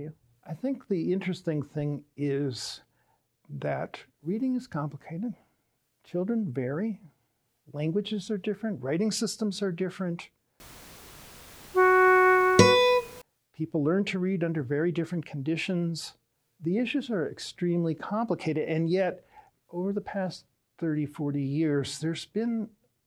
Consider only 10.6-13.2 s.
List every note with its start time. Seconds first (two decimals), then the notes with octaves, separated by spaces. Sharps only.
11.74 F#4
12.59 B4